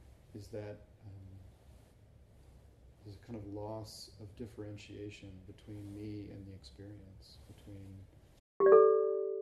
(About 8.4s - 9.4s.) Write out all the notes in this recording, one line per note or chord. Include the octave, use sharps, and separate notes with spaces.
G4
D5
A4